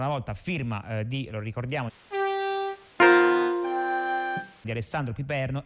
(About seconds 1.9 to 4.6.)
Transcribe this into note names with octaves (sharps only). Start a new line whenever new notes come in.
G4
D#3 F3 B3 F4 A#4 C5
C4 D5 G5